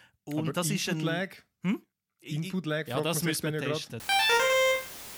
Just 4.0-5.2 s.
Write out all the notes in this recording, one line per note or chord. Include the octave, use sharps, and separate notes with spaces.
G5
A5
A#4
C5
C5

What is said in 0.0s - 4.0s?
Und Aber das ist ein Input-Lag? Input-Lag, ja, fragt das man sich müssen wir ja testen.